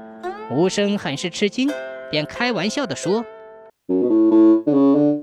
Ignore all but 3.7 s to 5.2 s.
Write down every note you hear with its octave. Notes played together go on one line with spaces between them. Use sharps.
F#2
B2
A2
A2
D3
C#3
D3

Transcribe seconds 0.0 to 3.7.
吴生很是吃惊，便开玩笑地说。